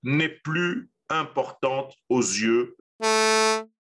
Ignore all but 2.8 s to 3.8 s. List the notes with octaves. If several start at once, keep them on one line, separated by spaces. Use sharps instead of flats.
A3